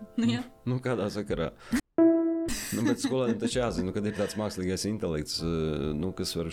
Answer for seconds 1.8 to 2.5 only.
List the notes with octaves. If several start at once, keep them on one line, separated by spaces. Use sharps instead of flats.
E4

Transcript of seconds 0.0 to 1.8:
Ja. Nu, kādā sakarā?